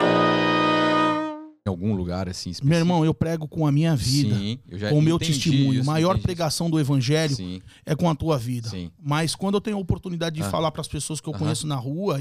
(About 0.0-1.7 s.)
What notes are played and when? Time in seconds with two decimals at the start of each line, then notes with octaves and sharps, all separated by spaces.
0.01 A#1 D#4 B4 D#5 B5